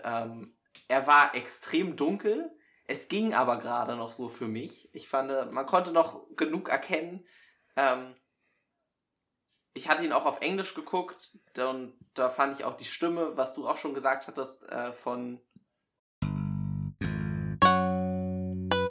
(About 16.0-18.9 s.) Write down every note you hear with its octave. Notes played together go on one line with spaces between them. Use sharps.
G1
G#1 F2
F#2 F#3 C#5 F#5
B4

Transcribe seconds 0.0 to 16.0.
Ähm, er war extrem dunkel es ging aber gerade noch so für mich. Ich fand, man konnte noch genug erkennen. Ähm, ich hatte ihn auch auf Englisch geguckt und da fand ich auch die Stimme, was du auch schon gesagt hattest, äh, von,